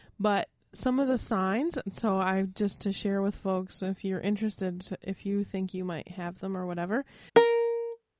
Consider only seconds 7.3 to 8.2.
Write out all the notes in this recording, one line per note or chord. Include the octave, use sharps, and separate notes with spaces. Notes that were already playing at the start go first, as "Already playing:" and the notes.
A#4